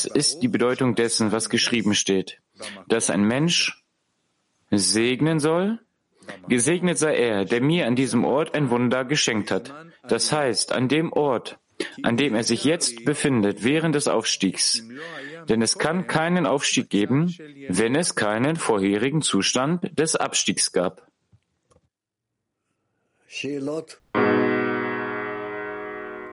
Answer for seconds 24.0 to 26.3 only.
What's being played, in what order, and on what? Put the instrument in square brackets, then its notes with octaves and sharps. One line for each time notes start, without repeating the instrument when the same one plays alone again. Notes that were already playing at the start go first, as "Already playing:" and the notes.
[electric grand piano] G#2 B2